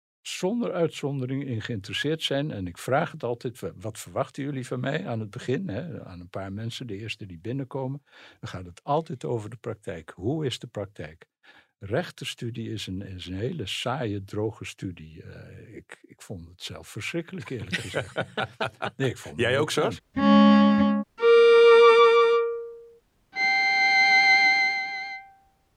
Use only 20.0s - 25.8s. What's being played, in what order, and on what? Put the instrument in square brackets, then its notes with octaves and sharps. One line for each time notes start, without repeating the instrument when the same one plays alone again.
[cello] G#3 C#4
[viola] A#4 D6
[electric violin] G5 C7